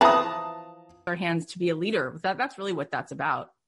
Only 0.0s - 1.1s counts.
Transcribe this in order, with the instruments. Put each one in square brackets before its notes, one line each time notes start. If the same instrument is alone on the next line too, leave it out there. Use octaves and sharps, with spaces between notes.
[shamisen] E3 F3 B4 [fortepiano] A5 A#5 D#6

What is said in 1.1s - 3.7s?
our hands to be a leader, that, that's really what that's about.